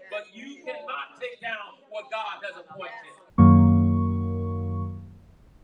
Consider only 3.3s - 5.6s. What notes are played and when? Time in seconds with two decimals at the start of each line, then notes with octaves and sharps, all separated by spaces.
3.38 F#2 D#3 F#3 A#3 C#6